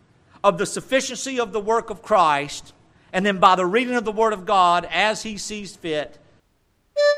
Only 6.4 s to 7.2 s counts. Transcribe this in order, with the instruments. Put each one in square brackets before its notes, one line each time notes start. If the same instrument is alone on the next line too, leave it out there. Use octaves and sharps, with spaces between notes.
[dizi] D5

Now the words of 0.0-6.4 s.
of the sufficiency of the work of Christ, and then by the reading of the Word of God as He sees fit,